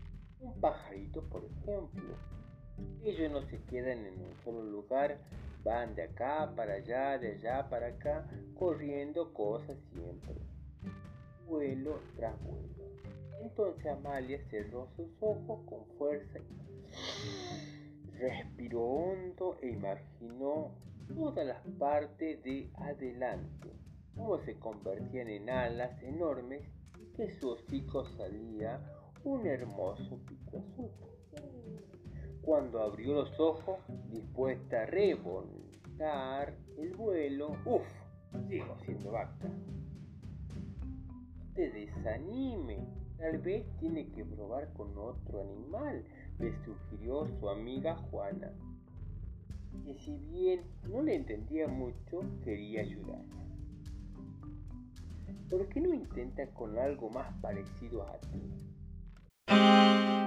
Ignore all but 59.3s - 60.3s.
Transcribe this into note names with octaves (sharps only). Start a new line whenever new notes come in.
G#3 C4 G4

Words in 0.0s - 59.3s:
Un pajarito, por ejemplo. Ellos no se quedan en un solo lugar, van de acá para allá, de allá para acá, corriendo cosas siempre. Vuelo tras vuelo. Entonces Amalia cerró sus ojos con fuerza Respiró hondo e imaginó todas las partes de adelante, cómo se convertían en alas enormes y que su hocico salía un hermoso pico azul. Cuando abrió los ojos, dispuesta a revoltar el vuelo, ¡uf! Sigo siendo vaca. Te desanime, tal vez tiene que probar con otro animal le sugirió su amiga Juana, que si bien no le entendía mucho, quería ayudar. ¿Por qué no intenta con algo más parecido a ti?